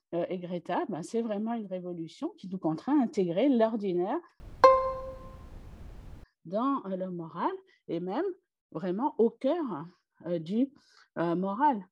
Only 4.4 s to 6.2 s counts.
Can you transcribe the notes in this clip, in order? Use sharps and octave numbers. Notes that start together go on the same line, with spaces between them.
C5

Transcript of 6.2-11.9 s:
dans euh, le moral et même vraiment au cœur euh, du moral.